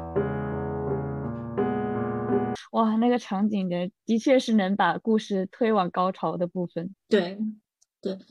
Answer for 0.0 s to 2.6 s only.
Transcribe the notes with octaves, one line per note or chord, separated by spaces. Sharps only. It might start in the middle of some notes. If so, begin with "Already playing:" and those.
Already playing: E2
C#3 G#3
E2
C#3 G#3
A#2
G#3 B3
A#2
G#3 B3